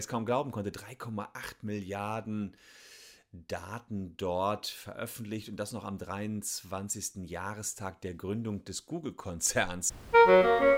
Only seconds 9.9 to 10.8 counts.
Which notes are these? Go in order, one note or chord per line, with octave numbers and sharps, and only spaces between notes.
A#4
F#3
A#3
C#4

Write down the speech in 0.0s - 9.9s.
ich es kaum glauben konnte. 3,8 Milliarden Daten dort veröffentlicht und das noch am 23. Jahrestag der Gründung des Google-Konzerns.